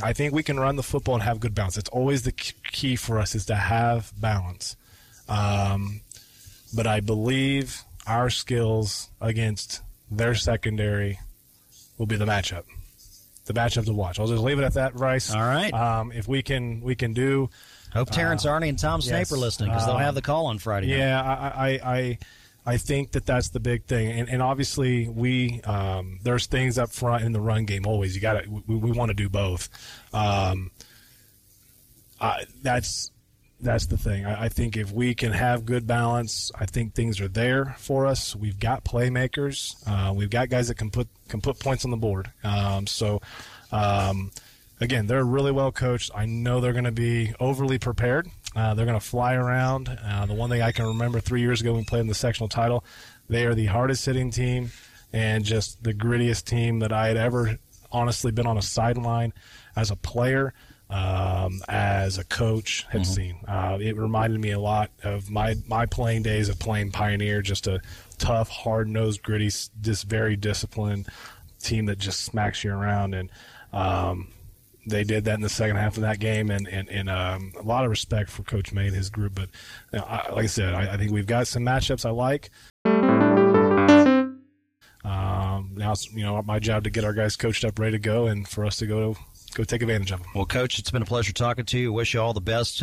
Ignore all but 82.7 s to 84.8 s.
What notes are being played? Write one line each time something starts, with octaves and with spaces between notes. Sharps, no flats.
G3 A3
C4
A2
D4
G3
G4
G2 A4
G4
G2
D4
C4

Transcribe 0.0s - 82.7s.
I think we can run the football and have good balance. It's always the key for us is to have balance. Um, but I believe our skills against their secondary will be the matchup. The matchup to watch. I'll just leave it at that, Bryce. All right. Um, if we can, we can do. Hope Terrence Arney and Tom Snape yes. are listening because they'll Um, have the call on Friday. night. Yeah, I, I, I, I think that that's the big thing, and, and obviously we um, there's things up front in the run game. Always, you got to we, we want to do both. Um, I, that's that's the thing. I, I think if we can have good balance, I think things are there for us. We've got playmakers. Uh, we've got guys that can put can put points on the board. Um, so. Um, again, they're really well coached. I know they're going to be overly prepared. Uh, they're going to fly around. Uh, the one thing I can remember three years ago when we played in the sectional title, they are the hardest hitting team and just the grittiest team that I had ever honestly been on a sideline as a player, um, as a coach, had seen. Uh, it reminded me a lot of my, my playing days of playing Pioneer, just a tough, hard nosed, gritty, s- just very disciplined team that just smacks you around. And, um, they did that in the second half of that game, and and, and um, a lot of respect for Coach May and his group. But you know, I, like I said, I, I think we've got some matchups I like.